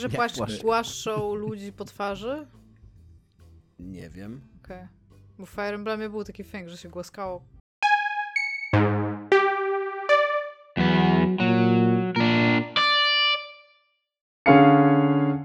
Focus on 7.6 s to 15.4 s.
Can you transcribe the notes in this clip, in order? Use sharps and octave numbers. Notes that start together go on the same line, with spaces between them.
G#5
C#7
G#2
G4
D5
E2 F#3 B3
A#2 F#3
A#2 D4 A#4
D5
D3 C#4 G#4 F5 C#7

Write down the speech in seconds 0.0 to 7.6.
że Jak płaszcz płaszcz. głaszczą ludzi po twarzy. Nie wiem. Okej. Bo w Fire Emblemie był taki thing, że się głaskało